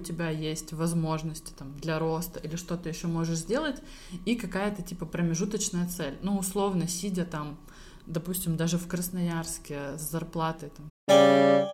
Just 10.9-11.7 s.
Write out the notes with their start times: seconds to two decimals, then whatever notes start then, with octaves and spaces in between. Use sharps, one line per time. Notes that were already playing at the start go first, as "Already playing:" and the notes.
11.09 C#3 G3 D5 G5 G#5